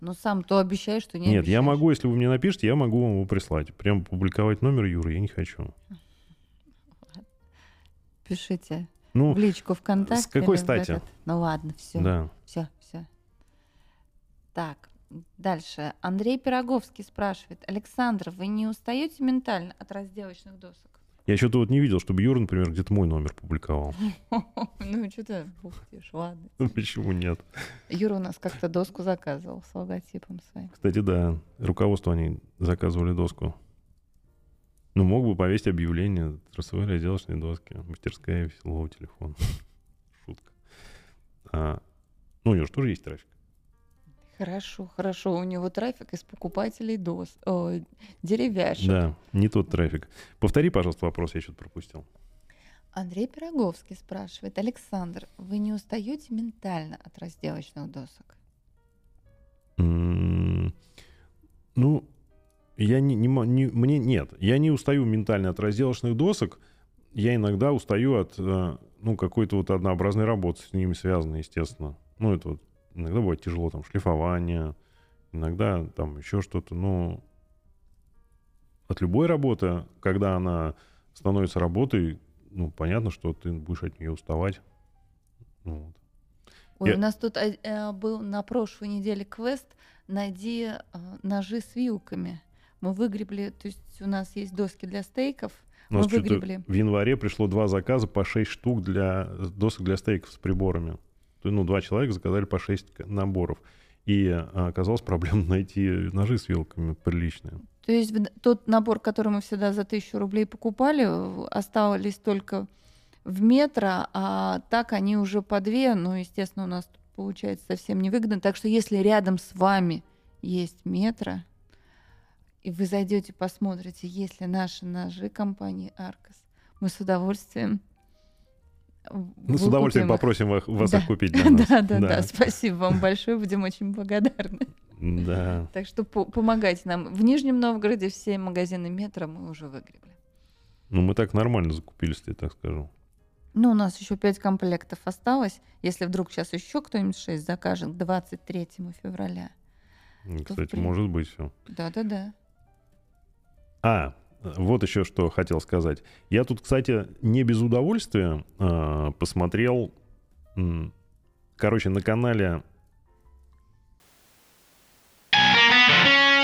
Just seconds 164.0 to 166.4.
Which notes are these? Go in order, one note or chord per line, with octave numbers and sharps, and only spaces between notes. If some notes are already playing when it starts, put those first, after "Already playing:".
B1 G#5
A#3 A#4
B3
D3 F3
C#4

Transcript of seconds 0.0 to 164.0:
Ну, сам то обещаешь, что не Нет, я обещаешь. могу, если вы мне напишите, я могу вам его прислать. Прям публиковать номер Юры я не хочу. Пишите Ну, в личку ВКонтакте. с какой стати? этот. Ну ладно, все. да. Все, все. Так, дальше. Андрей Пироговский спрашивает. Александр, вы не устаете ментально от разделочных досок? Я что-то вот не видел, чтобы Юра, например, где-то мой номер публиковал. Ну, что-то бухтишь, ладно. Ну, почему нет? Юра у нас как-то доску заказывал с логотипом своим. Кстати, да, руководство они заказывали доску. Ну, мог бы повесить объявление трассовой разделочной доски, мастерская веселого телефона. Шутка. А, ну, у него же тоже есть трафик. Хорошо, хорошо. У него трафик из покупателей дос, о, деревяшек. Да, не тот трафик. Повтори, пожалуйста, вопрос, я что-то пропустил. Андрей Пироговский спрашивает. Александр, вы не устаете ментально от разделочных досок? Ну, я не, не не- мне нет, я не устаю ментально от разделочных досок. Я иногда устаю от э, ну какой-то вот однообразной работы с ними связанной, естественно. Ну это вот иногда бывает тяжело там шлифование, иногда там еще что-то. Но от любой работы, когда она становится работой, ну понятно, что ты будешь от нее уставать. Ну, вот. Ой, Я- у нас тут э, э, был на прошлой неделе квест «Найди э, ножи с вилками». Мы выгребли, то есть у нас есть доски для стейков, У нас мы выгребли. в январе пришло два заказа по 6 штук для досок для стейков с приборами. Ну, два человека заказали по 6 к- наборов. И а, оказалось проблемно найти ножи с вилками приличные. То есть тот набор, который мы всегда за тысячу рублей покупали, остались только в метро, а так они уже по две, ну, естественно, у нас получается совсем невыгодно. Так что если рядом с вами есть метро, и вы зайдете, посмотрите, есть ли наши ножи компании Аркос, мы с удовольствием Ну, с удовольствием выкупим их. попросим вас, вас Да. их купить для нас. Да, да, да, спасибо вам большое, будем очень благодарны. Да. Так что по- помогайте нам. В Нижнем Новгороде все магазины метро мы уже выгребли. Ну, мы так нормально закупились, я так скажу. Ну, у нас еще пять комплектов осталось. Если вдруг сейчас еще кто-нибудь 6 закажет к 23 февраля. Ну, Кстати, принципе. может быть все. Да-да-да. А, вот еще что хотел сказать. Я тут, кстати, не без удовольствия а, посмотрел, м, короче, на канале,